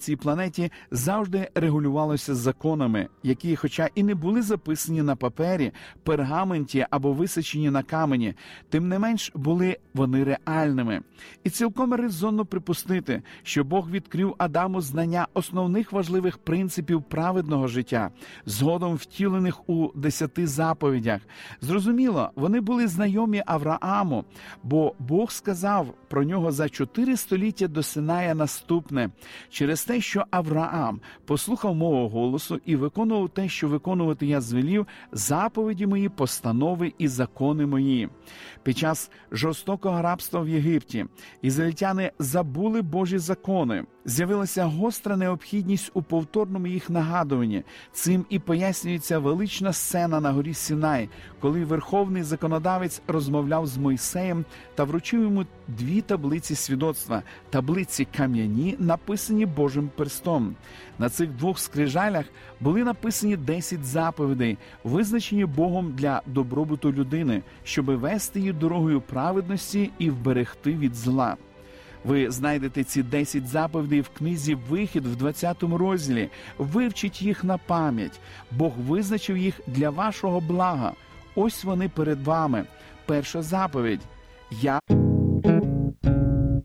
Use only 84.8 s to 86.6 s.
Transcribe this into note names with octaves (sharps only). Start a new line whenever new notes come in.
F#2 B2 D#3 G#3
E3 F3 G3 G#3
A1 C#3
D1 A#1 C#3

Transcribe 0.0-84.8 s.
цій планеті завжди регулювалося законами, які, хоча і не були записані на папері, пергаменті або височені на камені, тим не менш були вони реальними. І цілком резонно припустити, що Бог відкрив Адаму знання основних важливих принципів праведного життя, згодом втілених у десяти заповідях. Зрозуміло, вони були знайомі Аврааму, бо Бог сказав про нього за чотири століття до Синая наступне через те, що Авраам послухав мого голосу і виконував те, що виконувати я звелів, заповіді мої, постанови і закони мої. Під час жорстокого рабства в Єгипті ізраїльтяни забули Божі закони. З'явилася гостра необхідність у повторному їх нагадуванні. Цим і пояснюється велична сцена на горі Сінай, коли верховний законодавець розмовляв з Мойсеєм та вручив йому дві таблиці свідоцтва, таблиці кам'яні, написані Божим перстом. На цих двох скрижалях були написані 10 заповідей, визначені Богом для добробуту людини, щоби вести її дорогою праведності і вберегти від зла. Ви знайдете ці 10 заповідей в книзі Вихід в 20 розділі. Вивчіть їх на пам'ять. Бог визначив їх для вашого блага. Ось вони перед вами. Перша заповідь. Я